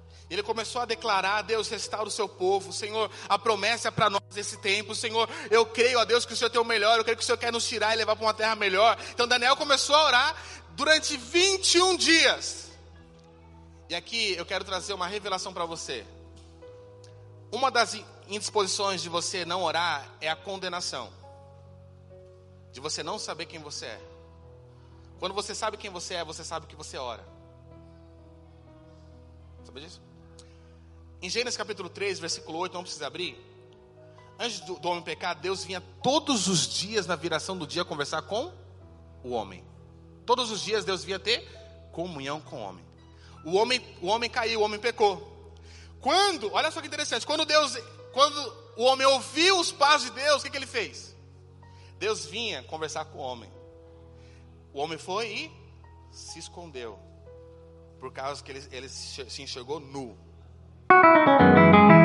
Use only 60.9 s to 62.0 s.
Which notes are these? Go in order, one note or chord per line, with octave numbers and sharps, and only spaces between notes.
F#4
E4
D#4
C#4
F#2 D#3 G#3 B3
E3 E4
G#3 G#4
E3 E4